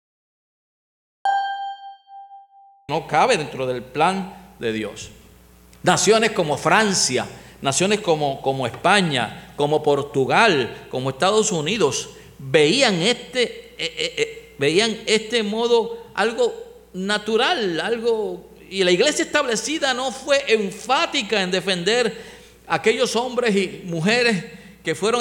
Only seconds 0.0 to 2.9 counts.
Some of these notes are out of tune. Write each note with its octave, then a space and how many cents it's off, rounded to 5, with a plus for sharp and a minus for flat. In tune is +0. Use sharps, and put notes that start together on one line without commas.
G5 +15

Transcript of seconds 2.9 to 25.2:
no cabe dentro del plan de Dios. Naciones como Francia, naciones como, como España, como Portugal, como Estados Unidos, veían este, eh, eh, eh, veían este modo algo natural, algo y la iglesia establecida no fue enfática en defender a aquellos hombres y mujeres que fueron